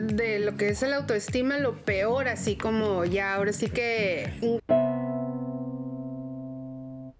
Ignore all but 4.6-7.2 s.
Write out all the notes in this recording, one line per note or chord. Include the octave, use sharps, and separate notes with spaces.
C3 B3 E5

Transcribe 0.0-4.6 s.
de lo que es la autoestima, lo peor, así como ya ahora sí que un